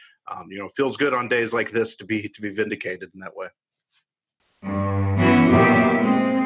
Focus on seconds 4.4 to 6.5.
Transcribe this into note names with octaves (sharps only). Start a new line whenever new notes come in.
G2
E3 F#3 B3 C#4 E4 F#4
A#2 D#3 F#3 B3 G4 E5
G#3 C4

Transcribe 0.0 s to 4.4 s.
um, you know feels good on days like this to be to be vindicated in that way